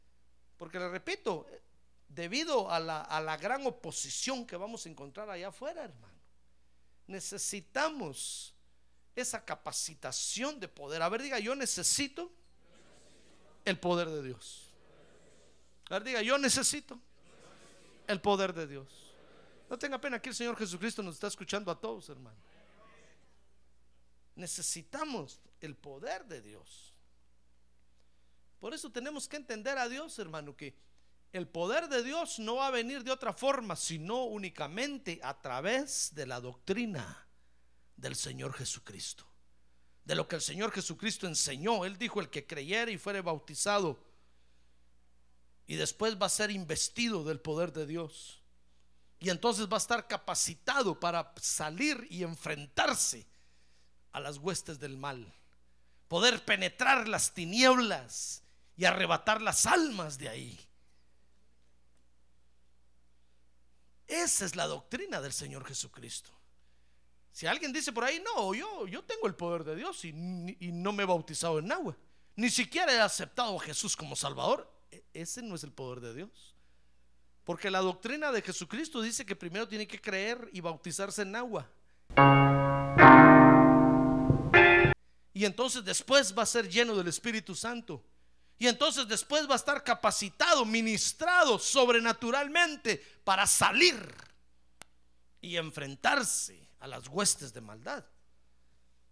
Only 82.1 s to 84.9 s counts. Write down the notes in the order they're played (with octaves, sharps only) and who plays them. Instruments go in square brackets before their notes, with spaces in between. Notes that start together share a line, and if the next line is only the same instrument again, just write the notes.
[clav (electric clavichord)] C#3 C#5
C3 D#3 D4 D#4 F4
F4 G4 D5 G#5 A5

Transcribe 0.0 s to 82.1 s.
Porque le repito, debido a la, a la gran oposición que vamos a encontrar allá afuera, hermano, necesitamos esa capacitación de poder. A ver, diga, yo necesito el poder de Dios. A ver, diga, yo necesito el poder de Dios. No tenga pena, aquí el Señor Jesucristo nos está escuchando a todos, hermano. Necesitamos el poder de Dios. Por eso tenemos que entender a Dios, hermano, que el poder de Dios no va a venir de otra forma, sino únicamente a través de la doctrina del Señor Jesucristo. De lo que el Señor Jesucristo enseñó. Él dijo, el que creyere y fuere bautizado y después va a ser investido del poder de Dios. Y entonces va a estar capacitado para salir y enfrentarse a las huestes del mal. Poder penetrar las tinieblas y arrebatar las almas de ahí. Esa es la doctrina del Señor Jesucristo. Si alguien dice por ahí, no, yo, yo tengo el poder de Dios y, y no me he bautizado en agua, ni siquiera he aceptado a Jesús como Salvador, e, ese no es el poder de Dios. Porque la doctrina de Jesucristo dice que primero tiene que creer y bautizarse en agua.